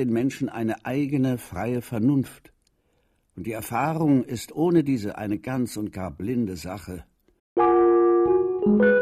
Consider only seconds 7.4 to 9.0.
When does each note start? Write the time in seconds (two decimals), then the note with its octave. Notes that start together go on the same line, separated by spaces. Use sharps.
7.57 F4 A#4 F#5 G#5 D6
8.28 F#4
8.62 G#3 G#4
8.80 B4 F#6